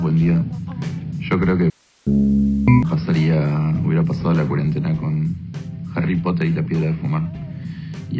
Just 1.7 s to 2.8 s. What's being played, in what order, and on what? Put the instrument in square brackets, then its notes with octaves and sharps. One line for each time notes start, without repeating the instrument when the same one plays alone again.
[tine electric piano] C#2
[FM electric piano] B2